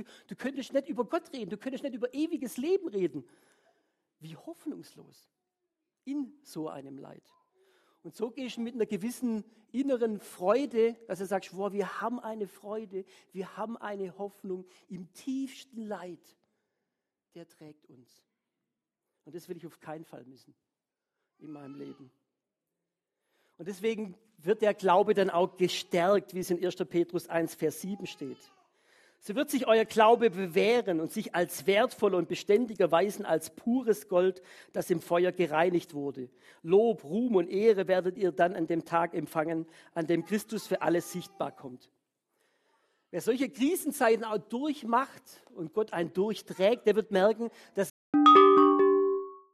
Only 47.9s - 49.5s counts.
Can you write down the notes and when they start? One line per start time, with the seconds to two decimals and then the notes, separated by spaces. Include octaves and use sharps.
48.14 D4
48.26 D#6
48.35 G4 D6
48.57 D4 C#6
48.79 G4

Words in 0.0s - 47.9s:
du, du könntest nicht über Gott reden, du könntest nicht über ewiges Leben reden. Wie hoffnungslos in so einem Leid. Und so gehst du mit einer gewissen inneren Freude, dass du sagst, wow, wir haben eine Freude, wir haben eine Hoffnung im tiefsten Leid. Der trägt uns. Und das will ich auf keinen Fall missen in meinem Leben. Und deswegen wird der Glaube dann auch gestärkt, wie es in 1. Petrus 1, Vers 7 steht. So wird sich euer Glaube bewähren und sich als wertvoller und beständiger erweisen als pures Gold, das im Feuer gereinigt wurde. Lob, Ruhm und Ehre werdet ihr dann an dem Tag empfangen, an dem Christus für alles sichtbar kommt. Wer solche Krisenzeiten auch durchmacht und Gott einen durchträgt, der wird merken, dass